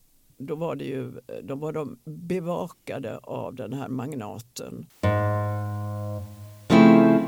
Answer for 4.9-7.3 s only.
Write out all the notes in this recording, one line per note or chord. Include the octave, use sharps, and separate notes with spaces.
G#2
C#3 F3 A3 C4 E4